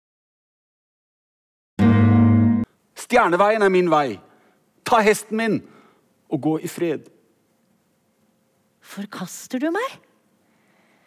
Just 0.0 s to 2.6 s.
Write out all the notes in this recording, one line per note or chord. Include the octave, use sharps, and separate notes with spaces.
G#2 A#3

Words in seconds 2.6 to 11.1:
Stjerneveien er min vei. Ta hesten min og gå i fred. Forkaster du meg?